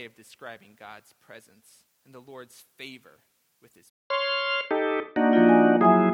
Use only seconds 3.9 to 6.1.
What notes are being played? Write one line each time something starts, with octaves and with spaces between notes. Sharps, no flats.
C#5 C6 F6
D#4 G4 A4
A#3 D4 D#4 F#4
F3 A#3 F4
G#5
F#3 E4 G#4 E5 G#5 D#6